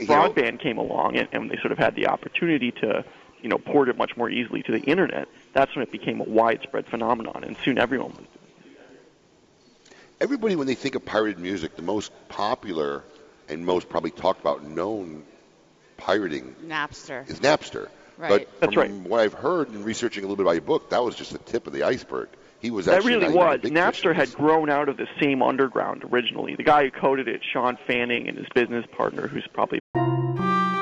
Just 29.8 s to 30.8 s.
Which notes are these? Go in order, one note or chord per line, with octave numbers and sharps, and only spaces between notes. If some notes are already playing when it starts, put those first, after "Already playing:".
C3 E4 F4 A#5
F#3 G4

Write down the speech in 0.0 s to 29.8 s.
you know- broadband came along and, and they sort of had the opportunity to, you know, port it much more easily to the internet, that's when it became a widespread phenomenon, and soon everyone was. Everybody, when they think of pirated music, the most popular and most probably talked about known pirating Napster. is Napster. Right. But from what I've heard in researching a little bit about your book, that was just the tip of the iceberg. He was That really not even a was. Napster had grown out of the same underground originally. The guy who coded it, Shawn Fanning, and his business partner, who's probably